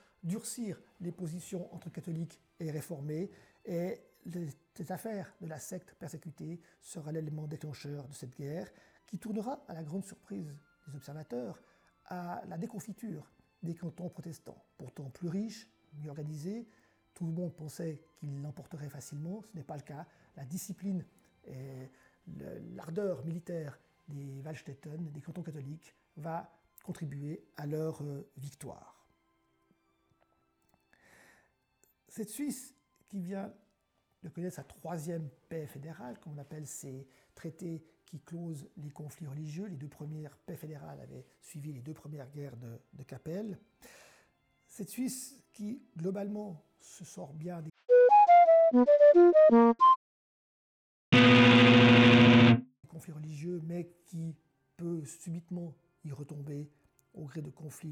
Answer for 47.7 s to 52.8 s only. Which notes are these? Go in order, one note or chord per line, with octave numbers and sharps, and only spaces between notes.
B4
G#5
F5
E5
B3
D5
D5
F4
D#5
A#3
C6
A#2 B3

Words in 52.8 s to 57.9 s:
conflits religieux, mais qui peut subitement y retomber au gré de conflits